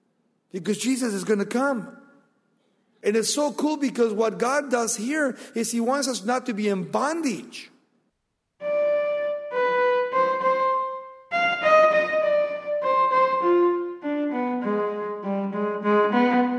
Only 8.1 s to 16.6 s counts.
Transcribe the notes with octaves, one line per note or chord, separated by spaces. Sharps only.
D5
B4
C5
C5
F5
D#5
D#5
D5
C5
C5
F4
D4
B3
G#3
G3
G#3
G#3
B3